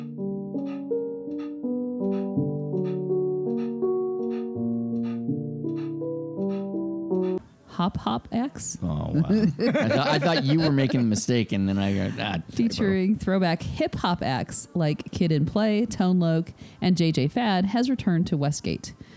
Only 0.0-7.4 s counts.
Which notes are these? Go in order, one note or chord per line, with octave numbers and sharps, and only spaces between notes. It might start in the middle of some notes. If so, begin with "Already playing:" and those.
Already playing: D3 A#3
G3
C#4
A#4
D4
B3
G3
D3
F#3
F#4
A#3
F#4
A#3
A#2
A#3
D3
E4
B4
G3
E4
F#3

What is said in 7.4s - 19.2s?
Hop Hop X. Oh wow! I, thought, I thought you were making a mistake, and then I got ah, featuring throwback hip hop acts like Kid and Play, Tone Loc, and JJ Fad, has returned to Westgate.